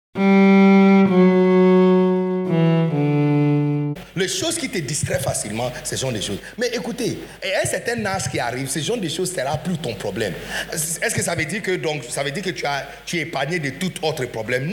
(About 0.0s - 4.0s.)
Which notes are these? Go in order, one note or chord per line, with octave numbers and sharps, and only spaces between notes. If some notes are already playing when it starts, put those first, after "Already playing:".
G3
F#3
E3
D3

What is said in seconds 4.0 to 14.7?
les choses qui te distraient facilement, ce sont des choses. Mais écoutez, un certain âge qui arrive, ce genre de choses sera plus ton problème. Est-ce que ça veut dire que, donc, ça veut dire que tu, as, tu es épargné de tout autre problème?